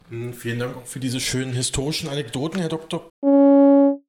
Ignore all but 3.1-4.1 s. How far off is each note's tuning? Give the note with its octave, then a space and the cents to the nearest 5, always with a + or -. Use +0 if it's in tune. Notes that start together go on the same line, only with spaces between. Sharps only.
C#4 +10